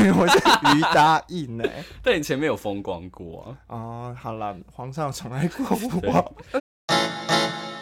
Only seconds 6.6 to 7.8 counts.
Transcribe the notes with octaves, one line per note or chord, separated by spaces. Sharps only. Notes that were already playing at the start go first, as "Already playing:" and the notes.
E3 A3 C#4 F4
E3 A3 C#4 F4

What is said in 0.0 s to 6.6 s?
我是于答应呢、欸。但你前面有风光过啊？哦，好了，皇上宠爱过我。